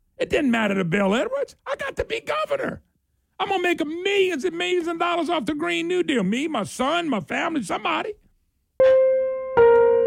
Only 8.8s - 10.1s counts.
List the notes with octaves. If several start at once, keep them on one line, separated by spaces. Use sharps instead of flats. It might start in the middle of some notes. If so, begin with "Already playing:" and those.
Already playing: C5
A#4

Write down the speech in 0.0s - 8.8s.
It didn't matter to Bill Edwards. I got to be governor. I'm gonna make millions and millions of dollars off the Green New Deal. Me, my son, my family, somebody.